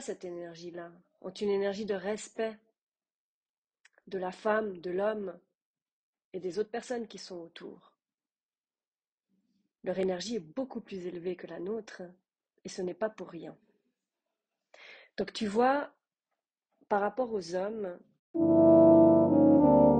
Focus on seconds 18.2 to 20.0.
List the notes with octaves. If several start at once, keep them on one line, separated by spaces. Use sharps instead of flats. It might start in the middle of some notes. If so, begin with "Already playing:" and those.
G2 D3 F3 A#3 D4 E4
C#4 D#4
D2 D3 G3 A#3 C4 D4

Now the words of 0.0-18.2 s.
cette énergie-là, ont une énergie de respect de la femme, de l'homme et des autres personnes qui sont autour. Leur énergie est beaucoup plus élevée que la nôtre et ce n'est pas pour rien. Donc tu vois, par rapport aux hommes,